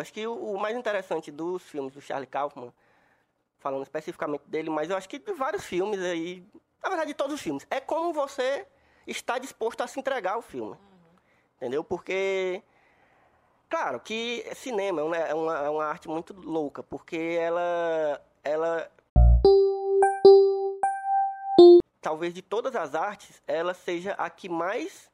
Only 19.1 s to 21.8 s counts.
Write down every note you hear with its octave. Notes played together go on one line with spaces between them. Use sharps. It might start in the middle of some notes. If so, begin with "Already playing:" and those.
A#1
G4
G5
G4
G5
F4